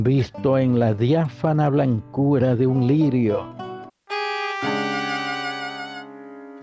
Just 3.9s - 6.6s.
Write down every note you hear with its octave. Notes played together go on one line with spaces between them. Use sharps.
G4 G#4
C#3 G#3 D4 F#5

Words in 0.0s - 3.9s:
visto en la diáfana blancura de un lirio,